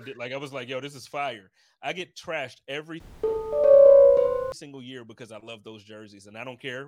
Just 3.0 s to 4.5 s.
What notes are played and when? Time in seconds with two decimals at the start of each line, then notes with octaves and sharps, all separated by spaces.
3.23 A4
3.53 D5
3.64 C#5
3.74 C5
3.86 B4
4.17 C5